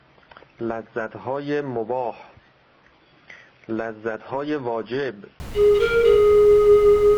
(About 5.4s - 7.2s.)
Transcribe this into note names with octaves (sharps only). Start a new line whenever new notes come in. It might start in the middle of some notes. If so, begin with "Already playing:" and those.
G#4
G#4
A#4
G#4